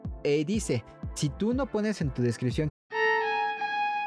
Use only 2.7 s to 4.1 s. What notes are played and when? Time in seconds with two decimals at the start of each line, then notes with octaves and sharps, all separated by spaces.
2.92 A4 A#5
3.23 G#5
3.58 G#5